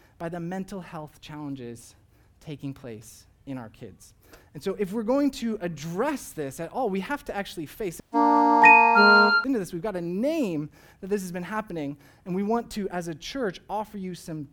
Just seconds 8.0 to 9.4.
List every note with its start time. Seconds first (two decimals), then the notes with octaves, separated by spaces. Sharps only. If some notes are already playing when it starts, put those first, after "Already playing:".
8.14 A#3 D4
8.62 A5 A#6 D#7
8.95 G#3 F6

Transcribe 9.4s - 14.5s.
into this. We've got to name that this has been happening, and we want to, as a church, offer you some